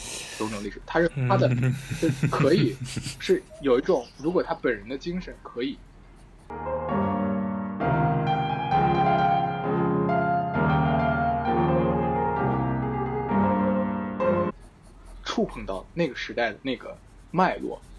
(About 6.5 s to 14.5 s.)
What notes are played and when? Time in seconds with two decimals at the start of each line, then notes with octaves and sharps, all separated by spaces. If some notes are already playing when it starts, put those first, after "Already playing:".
Already playing: D#2 D#3 A#3 G#4 A#4
6.66 C5
6.89 G2 G3 A#3 C#5
7.80 C#2 C3 D#3 F5
8.27 G5
8.49 G#5
8.71 C#2 C#3 F3 G#3 G5
8.95 G5
9.06 F5
9.18 G5
9.64 F2 C#3 F3 G#3
10.09 F5
10.54 D#2 C#3 G3 A#3 F5
10.70 G5
10.85 F5
10.99 F5
11.45 D#2 C#3 F3 A#3 G5
11.57 C#5
11.68 C5
11.79 G#4
11.91 G#4
12.03 G#4
12.15 A#4
12.25 A#4
12.36 C2 C3 G3 A#3 G4
12.82 G#4
12.94 G4
13.06 G#4
13.28 G2 G3 A#3 A#4
13.43 C5
13.59 C5
14.19 G2 F3 G#3 C5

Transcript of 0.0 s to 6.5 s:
种种历史，他是他的，是可以是有一种，如果他本人的精神可以